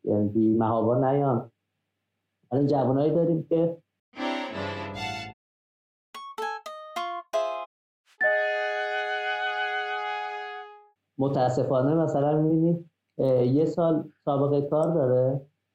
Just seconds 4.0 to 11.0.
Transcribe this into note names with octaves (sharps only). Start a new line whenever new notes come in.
C4 D4 E4 G4 C#5 A#5
G2 C#3 E3 F3 D4 E4
A1 F5 F#5 A5
C#6
A4 G#5
D#5
F4 C6 C#6
F4 G#4 C5 E5
G#4 D#5 F#5 A6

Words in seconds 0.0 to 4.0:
یعنی بی محابا نیان. الان جوانایی داریم که